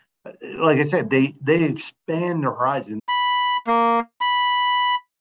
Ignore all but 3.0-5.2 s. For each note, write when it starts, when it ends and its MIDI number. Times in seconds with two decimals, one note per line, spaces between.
3.09 3.57 83
3.67 4.00 58
4.21 4.95 83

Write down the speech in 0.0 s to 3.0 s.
uh, like I said, they they expand their horizon.